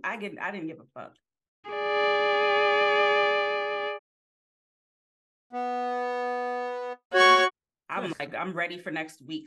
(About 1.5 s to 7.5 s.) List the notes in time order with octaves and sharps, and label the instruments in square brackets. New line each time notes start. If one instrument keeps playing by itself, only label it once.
[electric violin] G#4 D5
[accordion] B3
[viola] F#4 C#6 [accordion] C#5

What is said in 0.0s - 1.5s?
I get. I didn't give a fuck.